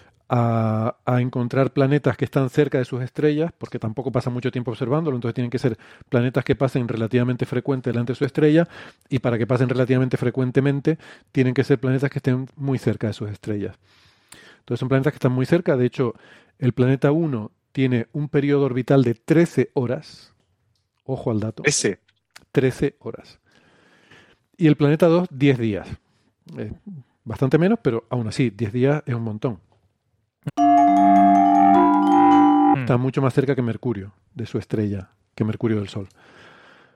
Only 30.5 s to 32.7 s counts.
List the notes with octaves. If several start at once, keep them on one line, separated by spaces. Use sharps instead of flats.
D4 F5
G#5
G3
G#5
G3 G#5
G5
D4
G#5
F4 B5
G#5
D4 G5
G#5
D4 G#5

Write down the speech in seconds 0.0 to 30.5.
a, a, encontrar planetas que están cerca de sus estrellas, porque tampoco pasa mucho tiempo observándolo, entonces tienen que ser planetas que pasen relativamente frecuente delante de su estrella, y para que pasen relativamente frecuentemente, tienen que ser planetas que estén muy cerca de sus estrellas. Entonces son planetas que están muy cerca, de hecho, el planeta 1 tiene un periodo orbital de 13 horas, ojo al dato. Ese. 13 horas. Y el planeta 2, 10 días. Eh, bastante menos, pero aún así, 10 días es un montón. Mm.